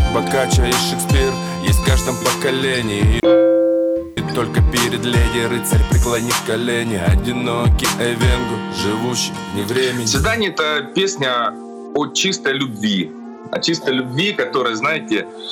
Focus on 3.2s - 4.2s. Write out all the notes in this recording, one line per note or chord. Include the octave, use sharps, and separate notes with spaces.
E4 C5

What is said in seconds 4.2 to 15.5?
И только перед леди рыцарь преклонит колени. Одинокий Эвенгу, живущий не времени «Свидание»— это песня о чистой любви. О чистой любви, которая, знаете,